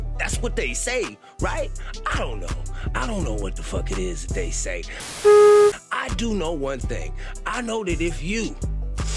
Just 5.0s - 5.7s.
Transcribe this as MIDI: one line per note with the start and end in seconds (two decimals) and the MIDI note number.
5.25 5.67 68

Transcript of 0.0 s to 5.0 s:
That's what they say, right? I don't know. I don't know what the fuck it is that they say.